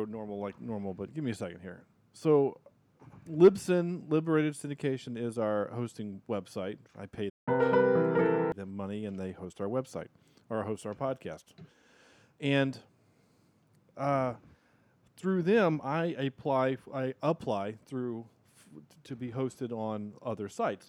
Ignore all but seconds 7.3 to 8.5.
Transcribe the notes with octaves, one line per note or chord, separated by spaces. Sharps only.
C3 B4
A#4
G3 B4
E3
A#4
E3 A4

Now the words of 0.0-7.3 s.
normal like normal, but give me a second here. So Libsyn Liberated Syndication is our hosting website. I pay